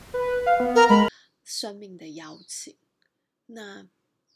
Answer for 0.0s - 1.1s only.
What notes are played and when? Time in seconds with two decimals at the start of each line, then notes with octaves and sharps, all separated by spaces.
0.14 B4
0.46 F5
0.60 B3
0.75 A#4
0.89 G#3 B5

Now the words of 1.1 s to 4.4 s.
生命的邀请。那